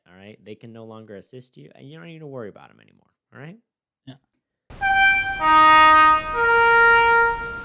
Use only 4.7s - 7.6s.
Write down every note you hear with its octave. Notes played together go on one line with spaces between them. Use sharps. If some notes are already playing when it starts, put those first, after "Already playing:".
G5
D#4
A#4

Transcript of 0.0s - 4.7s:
All right, they can no longer assist you, and you don't need to worry about them anymore. All right. Yeah.